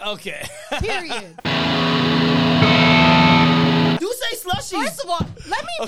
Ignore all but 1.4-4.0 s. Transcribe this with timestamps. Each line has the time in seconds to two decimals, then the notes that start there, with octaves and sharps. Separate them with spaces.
1.46 E2 C#3
2.62 A4 D#5